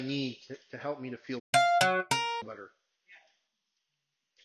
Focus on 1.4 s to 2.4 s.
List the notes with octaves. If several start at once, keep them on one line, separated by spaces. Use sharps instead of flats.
F5
F#3
A#4